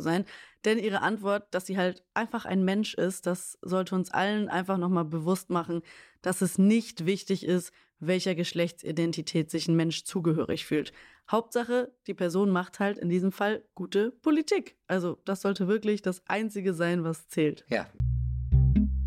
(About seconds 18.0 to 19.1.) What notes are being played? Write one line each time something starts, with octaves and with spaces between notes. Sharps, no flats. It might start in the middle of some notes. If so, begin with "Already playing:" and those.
Already playing: C2 B2
C2 C3
G#3 B3